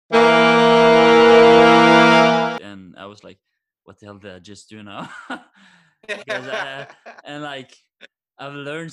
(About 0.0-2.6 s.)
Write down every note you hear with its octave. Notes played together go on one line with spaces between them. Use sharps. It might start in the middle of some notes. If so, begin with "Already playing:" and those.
E3 A#3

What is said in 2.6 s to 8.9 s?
and i was like what the hell did i just do now Because, uh, and like i've learned